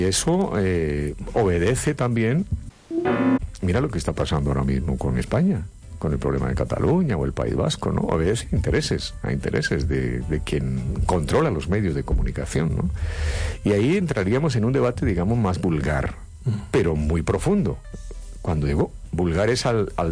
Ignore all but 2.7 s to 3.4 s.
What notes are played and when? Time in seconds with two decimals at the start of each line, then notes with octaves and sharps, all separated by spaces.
2.91 E4
2.98 F4
3.05 A#2 F#3 B3 D4 F#4
3.19 C4